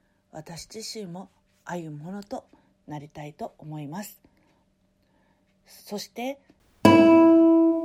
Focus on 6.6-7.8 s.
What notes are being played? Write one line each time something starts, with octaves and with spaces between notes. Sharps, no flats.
E4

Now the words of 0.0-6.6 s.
私自身も歩むものとなりたいと思います。そして